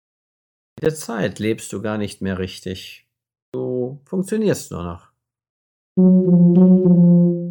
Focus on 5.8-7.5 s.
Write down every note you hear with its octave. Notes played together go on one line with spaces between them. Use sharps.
F#3
F3
F#3
F3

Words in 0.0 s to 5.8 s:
Mit der Zeit lebst du gar nicht mehr richtig. Du funktionierst nur noch.